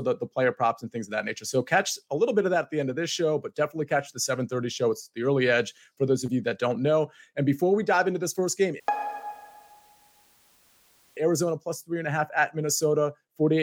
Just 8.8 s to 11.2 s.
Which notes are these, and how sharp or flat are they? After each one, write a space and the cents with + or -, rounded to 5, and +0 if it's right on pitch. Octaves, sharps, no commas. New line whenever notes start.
G#5 +15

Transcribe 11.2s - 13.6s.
Arizona plus three and a half at Minnesota, 48